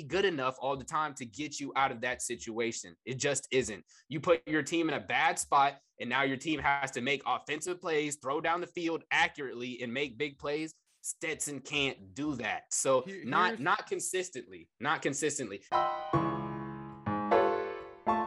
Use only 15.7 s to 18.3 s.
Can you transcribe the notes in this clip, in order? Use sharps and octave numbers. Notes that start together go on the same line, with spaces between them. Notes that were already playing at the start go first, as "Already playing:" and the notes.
D#5 F#5 G5 B5 C6 E6
C#2 E3 C#6
G#2
F4 G4 A4 B4 C#5
A3 F4 A5 C#6